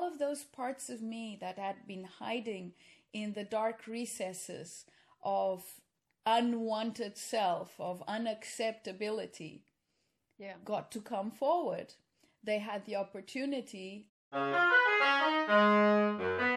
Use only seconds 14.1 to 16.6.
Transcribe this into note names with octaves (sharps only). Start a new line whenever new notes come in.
C#3
F4
B4
G#4
C#4
D#4
G#3
F#2
B3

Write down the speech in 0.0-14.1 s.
of those parts of me that had been hiding in the dark recesses of unwanted self of unacceptability yeah. got to come forward they had the opportunity